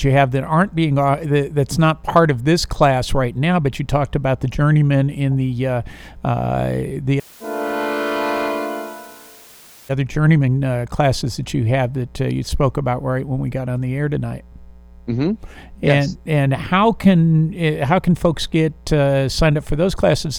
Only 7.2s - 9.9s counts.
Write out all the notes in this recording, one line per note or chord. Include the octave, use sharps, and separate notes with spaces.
A3 A#3 D4 F4 B4